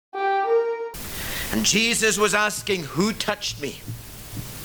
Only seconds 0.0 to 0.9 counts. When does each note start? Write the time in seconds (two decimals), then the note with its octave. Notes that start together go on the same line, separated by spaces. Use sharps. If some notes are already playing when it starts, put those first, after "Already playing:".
0.15 G4
0.47 A#4